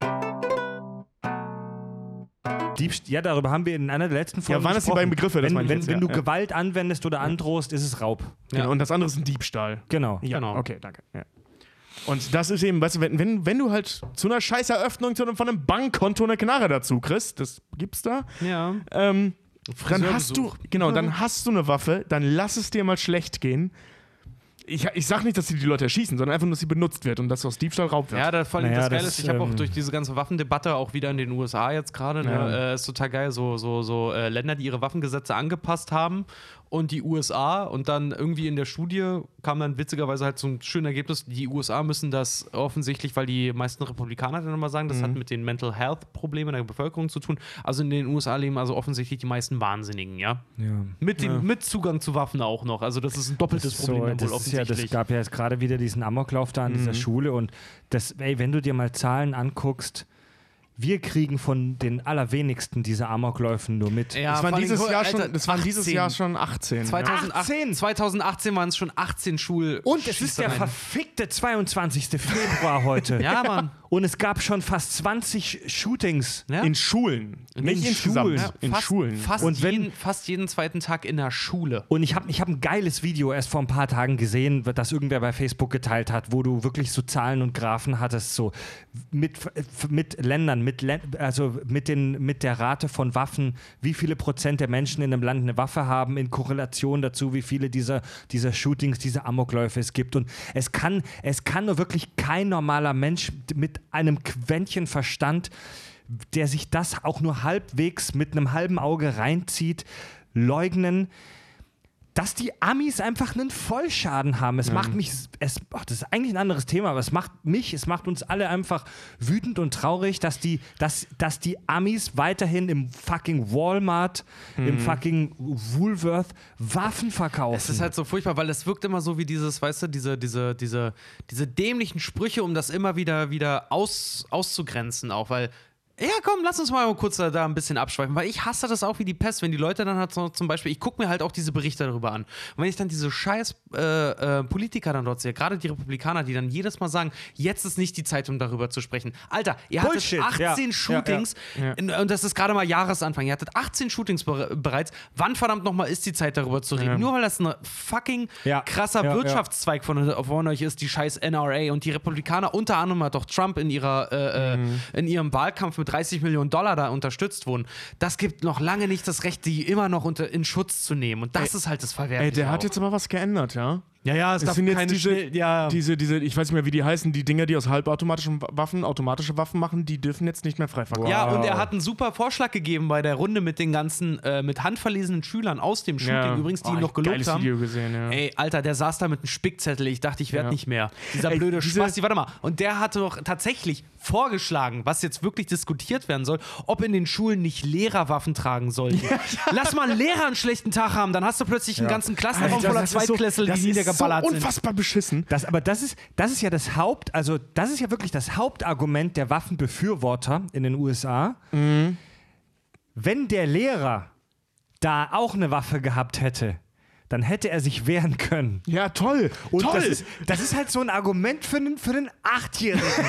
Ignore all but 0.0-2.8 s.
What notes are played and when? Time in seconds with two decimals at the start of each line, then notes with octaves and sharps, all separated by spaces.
0.02 C3 G3 G4
0.22 A4
0.43 B4
0.50 C5
0.57 B4
1.24 B2 F#3 A3
2.45 B2 A3
2.60 E4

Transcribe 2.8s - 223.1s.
Diebst ja, darüber haben wir in einer der letzten Folgen Ja, waren das die gesprochen. beiden Begriffe? Das Wenn, meine ich wenn, jetzt, wenn ja, du ja. Gewalt anwendest oder androhst, ist es Raub. Genau, und das andere ist ein Diebstahl. Genau. Ja, Genau. okay, danke. Ja. Und das ist eben, weißt du, wenn, wenn, wenn du halt zu einer Scheißeröffnung zu einem, von einem Bankkonto eine Knarre dazu kriegst, das gibt's da, Ja. ähm, dann hast du, Friseurbesuch. genau, dann hast du eine Waffe, dann lass es dir mal schlecht gehen. Ich, ich sag nicht, dass sie die Leute erschießen, sondern einfach nur, dass sie benutzt wird und dass aus Diebstahl Raub wird. Ja, da, vor allem Naja, das Geile das, ist, ich habe auch ähm, durch diese ganze Waffendebatte auch wieder in den USA jetzt gerade, ne, Ja. äh, ist total geil, so, so, so äh, Länder, die ihre Waffengesetze angepasst haben und die USA und dann irgendwie in der Studie kam dann witzigerweise halt so ein schönes Ergebnis, die USA müssen das offensichtlich, weil die meisten Republikaner dann immer sagen, das Mhm. hat mit den Mental Health Problemen der Bevölkerung zu tun. Also in den USA leben also offensichtlich die meisten Wahnsinnigen, ja. Ja. Mit, dem, mit Zugang zu Waffen auch noch. Also das ist ein doppeltes Das, Problem so, dann wohl das, ist ja, offensichtlich. das gab ja jetzt gerade wieder diesen Amoklauf da an Mhm. dieser Schule und das, ey, wenn du dir mal Zahlen anguckst, wir kriegen von den allerwenigsten diese Amokläufen nur mit. ja, das waren dieses Jahr Alter, schon, das waren dieses 18. Jahr schon 18. 2018, 2018 waren es schon 18 Schul. Und es ist der verfickte 22. Februar heute. Ja, Mann. Und es gab schon fast 20 Shootings. Ja? In Schulen. Nicht In insgesamt. Schulen. Ja, In fast, Schulen. Fast, Und wenn- jeden, fast jeden zweiten Tag in der Schule. Und ich habe ich hab ein geiles Video erst vor ein paar Tagen gesehen, das irgendwer bei Facebook geteilt hat, wo du wirklich so Zahlen und Graphen hattest, so mit, mit Ländern, mit, also mit, den, mit der Rate von Waffen, wie viele Prozent der Menschen in einem Land eine Waffe haben, in Korrelation dazu, wie viele dieser, dieser Shootings, dieser Amokläufe es gibt. Und es kann, es kann nur wirklich kein normaler Mensch mit einem Quäntchen Verstand der sich das auch nur halbwegs mit einem halben Auge reinzieht, leugnen, dass die Amis einfach einen Vollschaden haben. Es macht mich, es, ach, das ist eigentlich ein anderes Thema, aber es macht mich, es macht uns alle einfach wütend und traurig, dass die, dass, dass die Amis weiterhin im fucking Walmart, im fucking Woolworth Waffen verkaufen. Es ist halt so furchtbar, weil es wirkt immer so wie dieses, weißt du, diese, diese, diese, diese dämlichen Sprüche, um das immer wieder, wieder aus, auszugrenzen, auch, weil. Ja, komm, lass uns mal kurz da, da ein bisschen abschweifen, weil ich hasse das auch wie die Pest, wenn die Leute dann halt so zum Beispiel, ich gucke mir halt auch diese Berichte darüber an. Und wenn ich dann diese scheiß äh, äh, Politiker dann dort sehe, gerade die Republikaner, die dann jedes Mal sagen, jetzt ist nicht die Zeit, um darüber zu sprechen. Alter, ihr hattet Bullshit, 18 ja. Ja, Shootings ja. in- und das ist gerade mal Jahresanfang. Ihr hattet 18 Shootings bere- bereits. Wann verdammt nochmal ist die Zeit, darüber zu reden? Ja. Nur weil das ein fucking Ja. krasser Ja, ja. Wirtschaftszweig von, von euch ist, die scheiß NRA. Und die Republikaner, unter anderem hat doch Trump in, ihrer, äh, Mhm. äh, in ihrem Wahlkampf mit 30 Millionen Dollar da unterstützt wurden. Das gibt noch lange nicht das Recht, die immer noch unter, in Schutz zu nehmen. Und das ist halt das Verwerfliche. Ey, der hat auch. jetzt aber was geändert, ja? Ja, ja, es Das darf sind jetzt keine diese, schnell- ja. diese, diese, ich weiß nicht mehr, wie die heißen, die Dinger, die aus halbautomatischen Waffen automatische Waffen machen, die dürfen jetzt nicht mehr frei verkauft Ja, Wow. und er hat einen super Vorschlag gegeben bei der Runde mit den ganzen, äh, mit handverlesenen Schülern aus dem Shooting, Ja. übrigens, die Oh, ihn noch gelobt geiles haben. Video gesehen, ja. Ey, Alter, der saß da mit einem Spickzettel. Ich dachte, ich werde Ja. nicht mehr. Dieser Ey, blöde diese- Spasti, warte mal. Und der hatte doch tatsächlich vorgeschlagen, was jetzt wirklich diskutiert werden soll, ob in den Schulen nicht Lehrer Waffen tragen sollten. Lass mal einen Lehrer einen schlechten Tag haben, dann hast du plötzlich einen ganzen Klassenraum Alter, voller so- Zweitklässler, das die ist niedergeballert so sind. unfassbar beschissen. Das, aber das ist, das ist ja das Haupt, also das ist ja wirklich das Hauptargument der Waffenbefürworter in den USA. Wenn der Lehrer da auch eine Waffe gehabt hätte, dann hätte er sich wehren können. Ja, toll. Und toll. Das, ist, das ist halt so ein Argument für einen, für einen Achtjährigen.